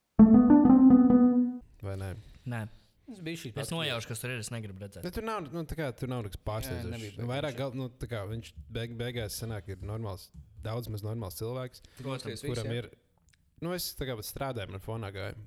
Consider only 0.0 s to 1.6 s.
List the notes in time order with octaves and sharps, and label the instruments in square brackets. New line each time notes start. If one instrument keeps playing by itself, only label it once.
[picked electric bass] A3
B3
D4
B3
C4
B3
B3